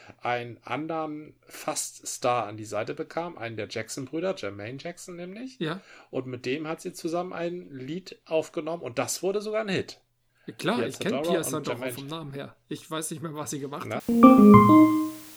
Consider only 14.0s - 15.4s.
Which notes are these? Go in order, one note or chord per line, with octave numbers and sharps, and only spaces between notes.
A#3
C4 D6
G#3
A#2 C6
D#4